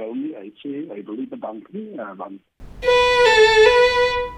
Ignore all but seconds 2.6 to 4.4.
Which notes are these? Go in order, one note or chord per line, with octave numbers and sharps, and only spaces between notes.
B4
A4
B4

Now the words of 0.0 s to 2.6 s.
wil nie hy sê hy wil nie bedank nie uh, want